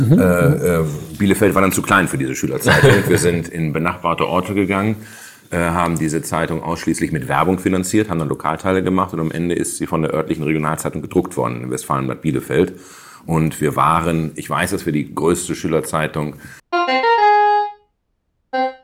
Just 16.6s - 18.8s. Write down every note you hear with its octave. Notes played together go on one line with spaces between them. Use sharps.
F4
C4
A#4
G#4
C4